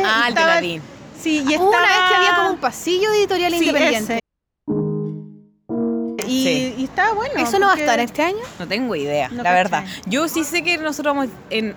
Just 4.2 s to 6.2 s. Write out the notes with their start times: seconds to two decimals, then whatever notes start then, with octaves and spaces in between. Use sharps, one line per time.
4.68 D#3 G#3 D#4
5.69 A#3 E4 A#4